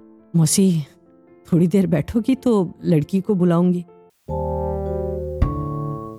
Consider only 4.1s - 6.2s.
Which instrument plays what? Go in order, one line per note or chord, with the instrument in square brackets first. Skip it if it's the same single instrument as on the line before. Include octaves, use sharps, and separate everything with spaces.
[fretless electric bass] D#2 [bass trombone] G3 [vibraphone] C5 G#5 A5
[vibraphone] F#4 C5
[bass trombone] A2 [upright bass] D3 [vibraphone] C#6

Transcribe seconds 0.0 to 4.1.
मौसी थोड़ी देर बैठोगी तो लड़की को बुलाऊँगी।